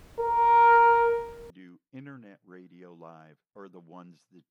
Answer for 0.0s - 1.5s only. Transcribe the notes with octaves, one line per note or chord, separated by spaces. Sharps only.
A#4